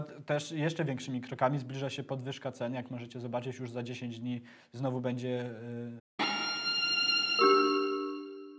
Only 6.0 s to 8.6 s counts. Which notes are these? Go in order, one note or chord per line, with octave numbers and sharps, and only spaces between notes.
G#5 F6
D4 G4 A#4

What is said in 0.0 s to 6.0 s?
Też jeszcze większymi krokami zbliża się podwyżka cen. Jak możecie zobaczyć, już za 10 dni znowu będzie,